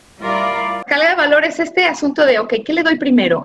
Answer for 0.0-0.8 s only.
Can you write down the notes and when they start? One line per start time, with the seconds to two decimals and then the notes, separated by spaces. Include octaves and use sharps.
0.19 G3 E4 F4 A#4 D5 F5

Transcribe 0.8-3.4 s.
Calidad de valor es este asunto de, ok, ¿qué le doy primero?